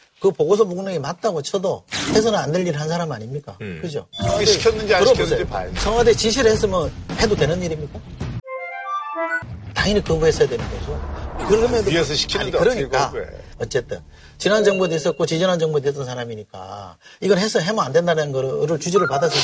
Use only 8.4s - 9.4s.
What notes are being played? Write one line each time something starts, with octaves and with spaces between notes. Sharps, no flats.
C5
F5
G5
D6
A5
E4
F#6